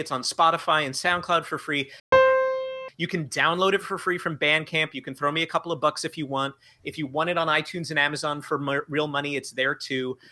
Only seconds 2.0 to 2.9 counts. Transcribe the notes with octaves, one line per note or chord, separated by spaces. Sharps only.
C5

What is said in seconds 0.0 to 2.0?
It's on Spotify and SoundCloud for free.